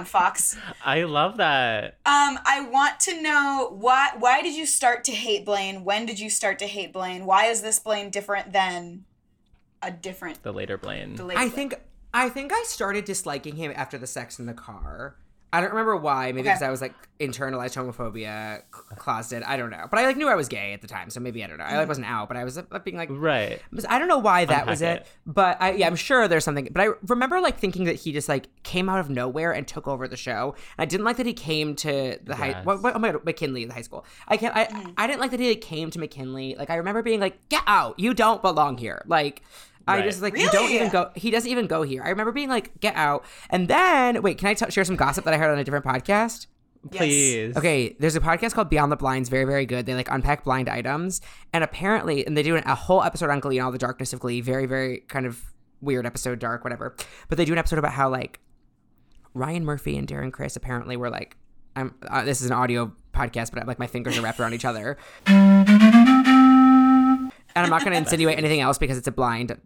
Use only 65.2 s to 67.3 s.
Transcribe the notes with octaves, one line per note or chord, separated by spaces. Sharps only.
G3
G#3
A3
A#3
C4
C4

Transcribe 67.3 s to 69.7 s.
and I'm not going to insinuate anything else because it's a blind.